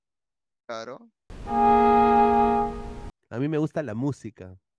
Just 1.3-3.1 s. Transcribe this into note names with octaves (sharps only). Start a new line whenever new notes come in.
A#3 G#4